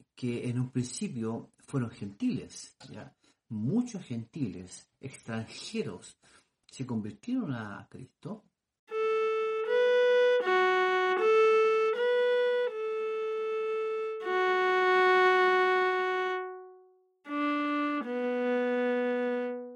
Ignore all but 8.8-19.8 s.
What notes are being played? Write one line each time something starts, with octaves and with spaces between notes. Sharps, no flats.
A4
B4
F#4
A4
B4
A4
F#4
D4
B3